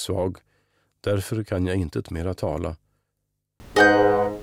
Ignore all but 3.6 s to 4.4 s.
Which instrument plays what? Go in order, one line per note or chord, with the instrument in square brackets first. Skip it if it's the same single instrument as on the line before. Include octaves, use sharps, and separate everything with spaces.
[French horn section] G#2 [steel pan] G#4 [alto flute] B4 [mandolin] D#5 F#5 G6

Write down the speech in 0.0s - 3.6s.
svag, därför kan jag intet mera tala.